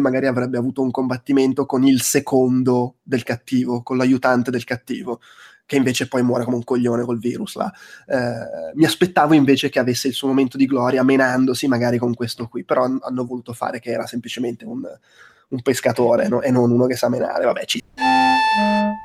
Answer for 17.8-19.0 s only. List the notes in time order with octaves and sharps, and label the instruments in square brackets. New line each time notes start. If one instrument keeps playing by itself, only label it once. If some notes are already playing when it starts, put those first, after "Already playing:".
[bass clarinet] C4 [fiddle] A5
[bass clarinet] G#3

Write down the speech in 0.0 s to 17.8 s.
magari avrebbe avuto un combattimento con il secondo del cattivo, con l'aiutante del cattivo che invece poi muore come un coglione col virus. Là. Eh, mi aspettavo invece che avesse il suo momento di gloria menandosi magari con questo qui, però hanno voluto fare che era semplicemente un, un pescatore no? e non uno che sa menare. Vabbè, ci